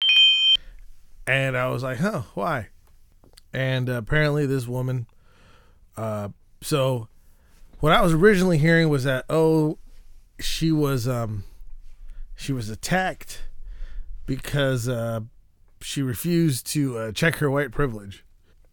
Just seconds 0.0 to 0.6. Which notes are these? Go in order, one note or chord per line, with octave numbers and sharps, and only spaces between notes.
G7
D#7
G7